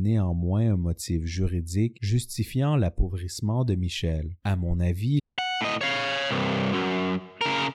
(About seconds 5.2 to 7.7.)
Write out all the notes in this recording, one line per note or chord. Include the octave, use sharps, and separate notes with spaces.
F#5
A2 D#5
C#5 F5
C2 G2
F#2
C#3 A#4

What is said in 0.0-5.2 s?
néanmoins un motif juridique justifiant l'appauvrissement de Michel? À mon avis,